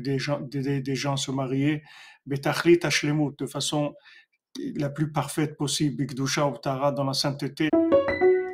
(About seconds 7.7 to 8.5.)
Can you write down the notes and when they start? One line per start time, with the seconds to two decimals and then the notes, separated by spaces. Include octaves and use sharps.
7.73 E4
7.92 C#5
8.08 B6
8.21 F#4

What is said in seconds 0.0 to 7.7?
des gens, gens se marier, betachlit de façon la plus parfaite possible, bikdusha optara dans la sainteté,